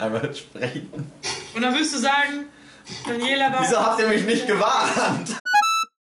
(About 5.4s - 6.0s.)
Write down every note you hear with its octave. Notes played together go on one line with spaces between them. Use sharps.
F#6
G#5
E6